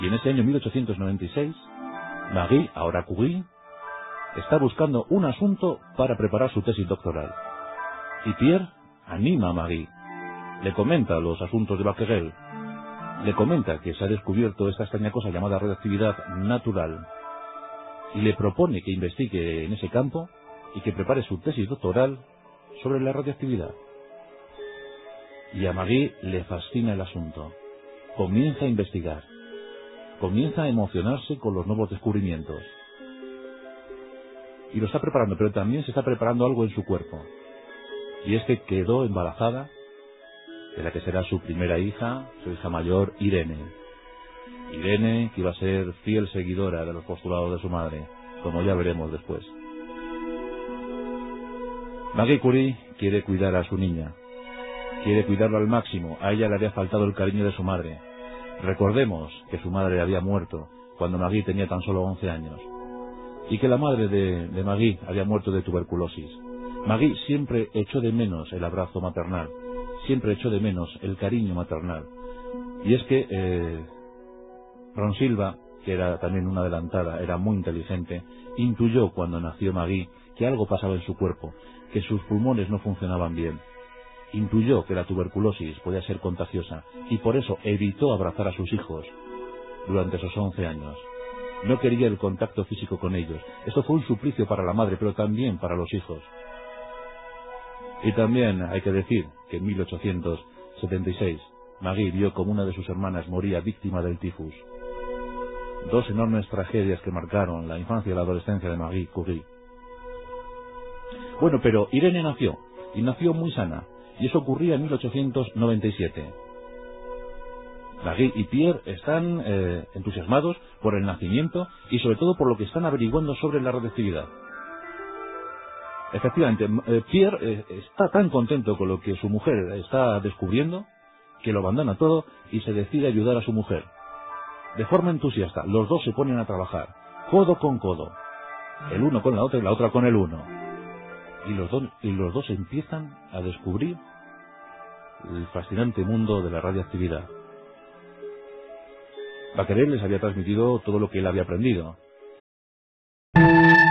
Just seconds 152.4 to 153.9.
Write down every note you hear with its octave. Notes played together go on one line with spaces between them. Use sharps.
E3 A5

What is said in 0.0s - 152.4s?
en ese año 1896, Marie, ahora Curie, está buscando un asunto para preparar su tesis doctoral. Y Pierre anima a Marie. Le comenta los asuntos de Becquerel. Le comenta que se ha descubierto esta extraña cosa llamada radioactividad natural. Y le propone que investigue en ese campo y que prepare su tesis doctoral sobre la radioactividad. Y a Marie le fascina el asunto. Comienza a investigar. Comienza a emocionarse con los nuevos descubrimientos y lo está preparando, pero también se está preparando algo en su cuerpo. Y es que quedó embarazada de la que será su primera hija, su hija mayor, Irene. Irene, que iba a ser fiel seguidora de los postulados de su madre, como ya veremos después. Marie Curie quiere cuidar a su niña, quiere cuidarlo al máximo, a ella le había faltado el cariño de su madre. Recordemos que su madre había muerto cuando Marie tenía tan solo 11 años y que la madre de, de Magui había muerto de tuberculosis. Magui siempre echó de menos el abrazo maternal, siempre echó de menos el cariño maternal. Y es que eh, Ron Silva, que era también una adelantada, era muy inteligente, intuyó cuando nació Magui que algo pasaba en su cuerpo, que sus pulmones no funcionaban bien. Intuyó que la tuberculosis podía ser contagiosa y por eso evitó abrazar a sus hijos durante esos 11 años. No quería el contacto físico con ellos. Esto fue un suplicio para la madre, pero también para los hijos. Y también hay que decir que en 1876 Marie vio como una de sus hermanas moría víctima del tifus. Dos enormes tragedias que marcaron la infancia y la adolescencia de Marie Curie. Bueno, pero Irene nació, y nació muy sana, y eso ocurría en 1897. Marie y Pierre están eh, entusiasmados por el nacimiento y sobre todo por lo que están averiguando sobre la radioactividad. Efectivamente, eh, Pierre eh, está tan contento con lo que su mujer está descubriendo que lo abandona todo y se decide ayudar a su mujer. De forma entusiasta, los dos se ponen a trabajar, codo con codo, el uno con la otra y la otra con el uno. Y los, y los dos empiezan a descubrir el fascinante mundo de la radioactividad. Becquerel les había transmitido todo lo que él había aprendido,